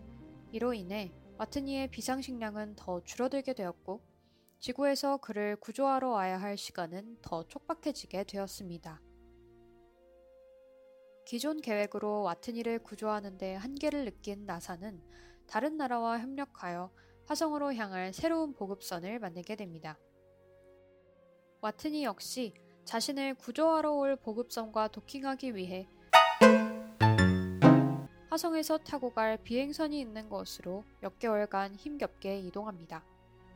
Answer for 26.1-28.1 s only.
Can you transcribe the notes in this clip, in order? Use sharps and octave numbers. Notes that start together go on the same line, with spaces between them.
E5 F#5 A5 A#5 D#6 F#6
A3 B4 C5
A2 A5
F#2 A6
C#3 E3 C4 D#4